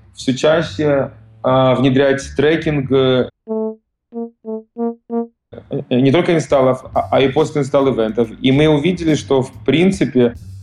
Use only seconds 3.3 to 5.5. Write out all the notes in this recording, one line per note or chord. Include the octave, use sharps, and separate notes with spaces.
A3
A#3
A3
A#3
A#3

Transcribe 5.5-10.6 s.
не только инсталлов, а, а и постинсталл ивентов. И мы увидели, что в принципе